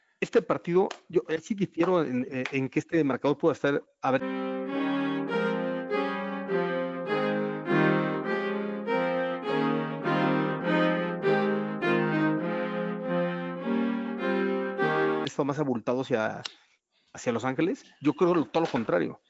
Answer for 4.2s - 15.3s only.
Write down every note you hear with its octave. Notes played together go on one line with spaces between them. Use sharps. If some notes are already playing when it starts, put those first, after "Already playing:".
Already playing: G3 C4
D#3 G3 C#4
F3 G#3 C4 A#4
G3 C#4 G#4
F3 C4 G4
D#3 G#3 C4 G#4
D#3 G3 C4 F4
F3 G#3 C#4 G4
F3 C4 A#4
D#3 A#3 C#4 G#4
D#3 G3 C4 F4
F3 G#3 C4 D#4
D#3 G#3 C4 G4
D#3 G#3 C4 F4
D#4
F3 G#3 C4
C4
F3
G3 A#3 C#4
G3 C4 F4
D#3 A#3 C#4 G4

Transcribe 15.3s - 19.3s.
estado más abultado hacia, hacia Los Ángeles. Yo creo lo- todo lo contrario.